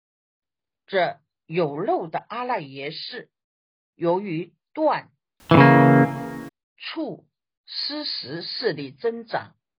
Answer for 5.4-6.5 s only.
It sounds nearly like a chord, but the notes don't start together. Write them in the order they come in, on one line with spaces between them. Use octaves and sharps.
E3 A2 C#3 A#3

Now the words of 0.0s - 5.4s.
这有漏的阿赖耶识，由于断